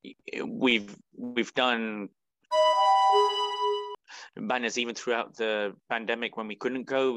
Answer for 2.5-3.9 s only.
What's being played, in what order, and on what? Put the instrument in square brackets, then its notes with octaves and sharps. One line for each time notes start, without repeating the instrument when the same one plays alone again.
[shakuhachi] D#5 [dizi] B5
[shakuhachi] G5
G#4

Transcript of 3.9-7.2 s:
banners even throughout the pandemic when we couldn't go.